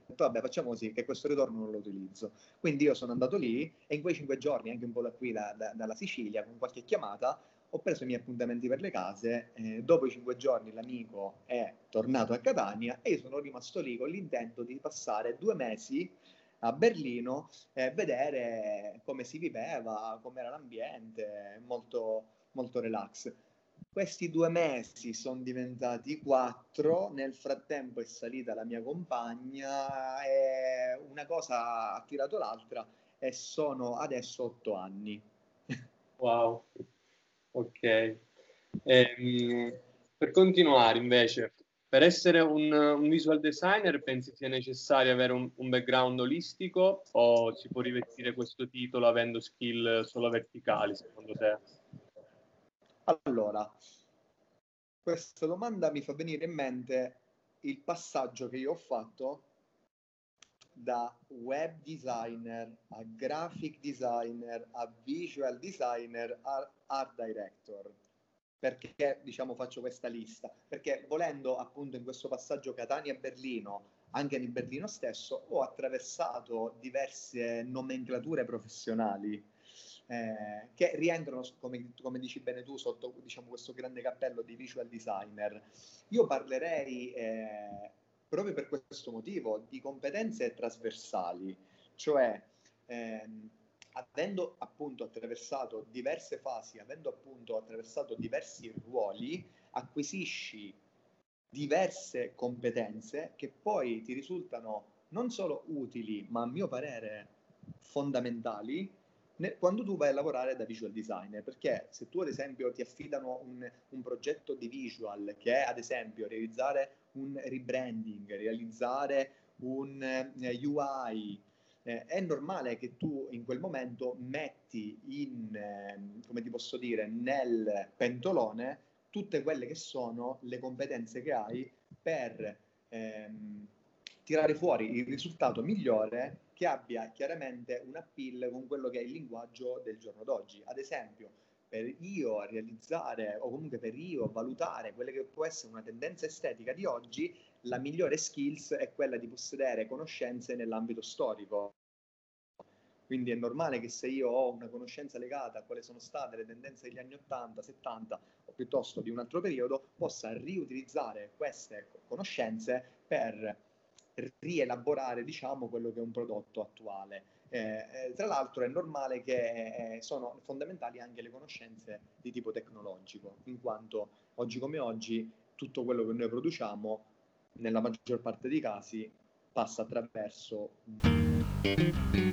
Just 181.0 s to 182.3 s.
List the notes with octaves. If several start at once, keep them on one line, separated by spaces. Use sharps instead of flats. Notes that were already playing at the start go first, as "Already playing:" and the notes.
E2 G2 D#3 A#3
G1
G2
D#3 F3
F1 C2
G2 F#3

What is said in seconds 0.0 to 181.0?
Detto, vabbè, facciamo così, che questo ritorno non lo utilizzo. Quindi io sono andato lì e in quei cinque giorni, anche un po' da qui, da, da, dalla Sicilia, con qualche chiamata, ho preso i miei appuntamenti per le case. Eh, dopo i cinque giorni l'amico è tornato a Catania e io sono rimasto lì con l'intento di passare due mesi a Berlino e vedere come si viveva, com'era l'ambiente, molto, molto relax. Questi due mesi sono diventati quattro, nel frattempo è salita la mia compagna e una cosa ha tirato l'altra e sono adesso otto anni. Wow, ok. Ehm, per continuare invece, per essere un, un, visual designer pensi sia necessario avere un, un, background olistico o si può rivestire questo titolo avendo skill solo verticali secondo te? Allora, questa domanda mi fa venire in mente il passaggio che io ho fatto da web designer a graphic designer a visual designer a art director. Perché diciamo faccio questa lista? Perché volendo appunto in questo passaggio Catania-Berlino, anche nel Berlino stesso, ho attraversato diverse nomenclature professionali eh, che rientrano, come, come, dici bene tu, sotto diciamo, questo grande cappello di visual designer. Io parlerei eh, proprio per questo motivo di competenze trasversali, cioè ehm, avendo appunto attraversato diverse fasi, avendo appunto attraversato diversi ruoli, acquisisci diverse competenze che poi ti risultano non solo utili, ma a mio parere fondamentali quando tu vai a lavorare da visual designer, perché se tu ad esempio ti affidano un, un progetto di visual che è ad esempio realizzare un rebranding, realizzare un eh, UI, eh, è normale che tu in quel momento metti in, eh, come ti posso dire, nel pentolone tutte quelle che sono le competenze che hai per ehm, tirare fuori il risultato migliore che abbia chiaramente un appeal con quello che è il linguaggio del giorno d'oggi. Ad esempio, per io realizzare o comunque per io valutare quella che può essere una tendenza estetica di oggi, la migliore skills è quella di possedere conoscenze nell'ambito storico. Quindi è normale che se io ho una conoscenza legata a quali sono state le tendenze degli anni 80, 70 o piuttosto di un altro periodo, possa riutilizzare queste conoscenze per rielaborare diciamo, quello che è un prodotto attuale. Eh, eh, tra l'altro è normale che eh, sono fondamentali anche le conoscenze di tipo tecnologico, in quanto oggi come oggi tutto quello che noi produciamo, nella maggior parte dei casi, passa attraverso